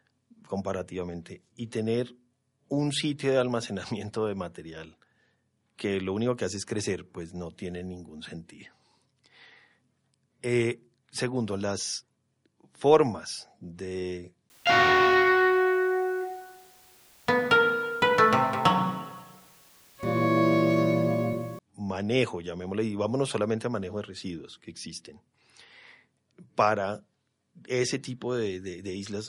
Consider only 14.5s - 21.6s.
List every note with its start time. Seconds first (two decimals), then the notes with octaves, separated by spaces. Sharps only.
14.67 F#4 F5
17.28 B3
17.51 A#4
18.02 B4
18.18 A3
18.33 C3
18.53 C3
18.65 F#3
20.03 A#2 E3 G3 E4 F4 C#5 D5